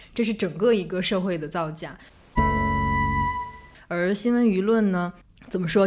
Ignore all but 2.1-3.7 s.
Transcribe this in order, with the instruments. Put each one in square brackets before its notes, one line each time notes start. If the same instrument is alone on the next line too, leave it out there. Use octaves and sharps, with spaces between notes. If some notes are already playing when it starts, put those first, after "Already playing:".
[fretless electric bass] F#1 C#2 A3 [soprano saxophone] B5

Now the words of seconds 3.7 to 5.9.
而新闻舆论呢，怎么说？